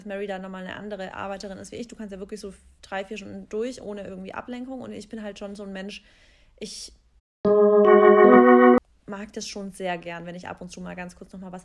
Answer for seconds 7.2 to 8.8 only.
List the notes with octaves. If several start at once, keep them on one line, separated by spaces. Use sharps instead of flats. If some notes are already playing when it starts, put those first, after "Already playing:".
G#3
F#4
B3